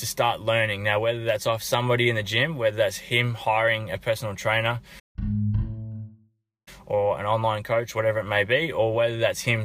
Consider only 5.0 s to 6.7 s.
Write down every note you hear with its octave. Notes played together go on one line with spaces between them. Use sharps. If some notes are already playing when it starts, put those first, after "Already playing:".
G#2
A2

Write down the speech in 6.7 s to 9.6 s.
or an online coach, whatever it may be, or whether that's him